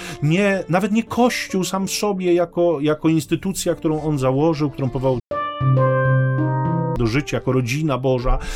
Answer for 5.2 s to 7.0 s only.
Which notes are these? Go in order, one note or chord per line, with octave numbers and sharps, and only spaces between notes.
D5
C3
C5
C3
D#4
E3